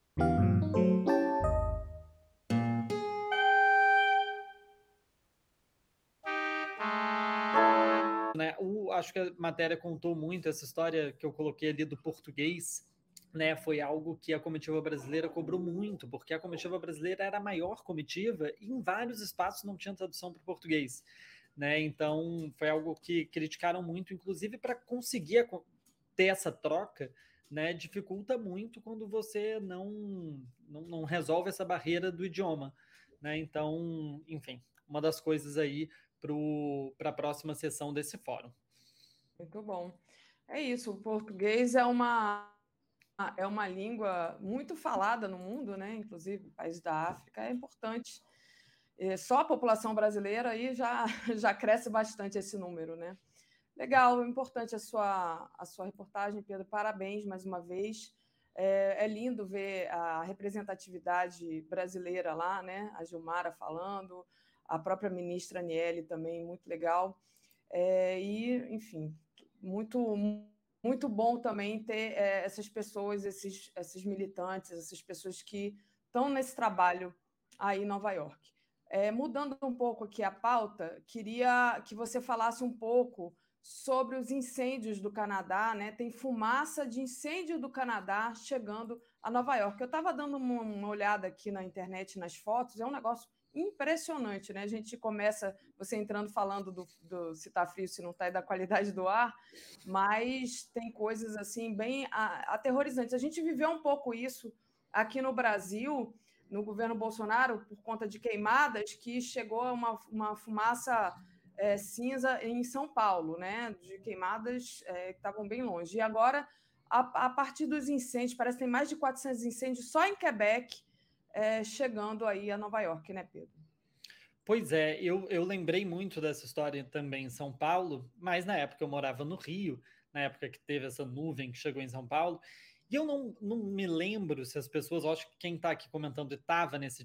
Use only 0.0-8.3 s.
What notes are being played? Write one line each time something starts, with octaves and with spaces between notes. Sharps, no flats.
E2 D3 E3 B3 G4 F5
G2 A#2 F3
D#4
F#3 A3 A4 C5
C#4 E4 G4 C#5 G5 A5
G1 D#2 D#5
A#2
G#4
G5
D#4 G4
G#3 A3
E4 A4 C#5